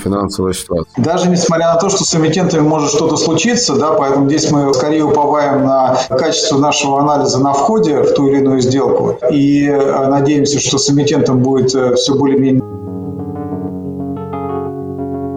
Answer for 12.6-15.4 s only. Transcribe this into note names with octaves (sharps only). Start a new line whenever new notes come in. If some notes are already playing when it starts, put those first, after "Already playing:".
Already playing: G#2 G#4
F#2
F#2
D3
D3
D3
F#2
F#2
C#3
C#3
F#2 A4
C#3 G#4
C#3 F#4
C#3
F#2
C#3
C#3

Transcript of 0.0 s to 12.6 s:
финансовая ситуация. Даже несмотря на то, что с эмитентами может что-то случиться, да, поэтому здесь мы скорее уповаем на качество нашего анализа на входе в ту или иную сделку и э, надеемся, что с эмитентом будет э, все более-менее